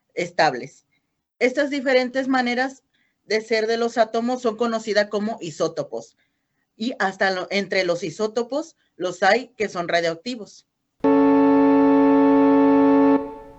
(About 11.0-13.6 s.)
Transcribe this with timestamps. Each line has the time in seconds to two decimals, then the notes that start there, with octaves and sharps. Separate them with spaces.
11.04 C#4 A4